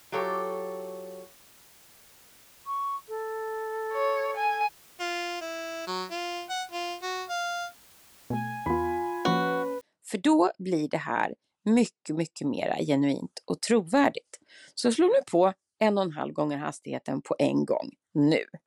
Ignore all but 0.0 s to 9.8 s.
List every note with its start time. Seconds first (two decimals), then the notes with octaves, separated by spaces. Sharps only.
0.12 F#3 F4 G4 A4 C#5
2.67 C#6
3.08 A4
3.93 C#5
4.37 G#5
5.00 F4
5.41 E4
5.87 F#3
6.11 F4
6.50 F#5
6.72 F4
7.02 F#4
7.29 F5
8.30 B2 A3 G#5
8.66 E2 B3 F4 B5
9.25 F3 A#3 C#4 F#4 B4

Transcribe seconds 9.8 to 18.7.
För då blir det här mycket, mycket mera genuint och trovärdigt. Så slå nu på en och en halv gånger hastigheten på en gång nu.